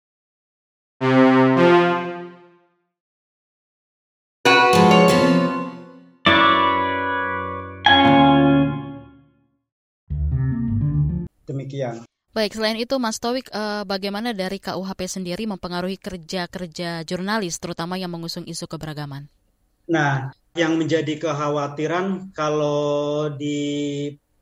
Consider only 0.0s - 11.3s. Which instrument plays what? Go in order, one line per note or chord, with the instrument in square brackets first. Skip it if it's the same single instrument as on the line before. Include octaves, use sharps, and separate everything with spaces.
[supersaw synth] C3
F3
[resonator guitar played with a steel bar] F#4 B4
[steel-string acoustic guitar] F3 G#3
[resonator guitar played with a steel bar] C#5
[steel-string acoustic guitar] C3 F3 B3
[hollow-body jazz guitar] F#2 E4 [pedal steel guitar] B4 C#5 D5
[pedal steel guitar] C#4 F4 G#5
[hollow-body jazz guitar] D2 A#2
[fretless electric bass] D2
C3
A#3
G#1
D3
D2
F3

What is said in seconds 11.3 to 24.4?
Demikian. Baik, selain itu Mas Towik, eh, bagaimana dari KUHP sendiri mempengaruhi kerja-kerja jurnalis, terutama yang mengusung isu keberagaman? Nah, yang menjadi kekhawatiran kalau di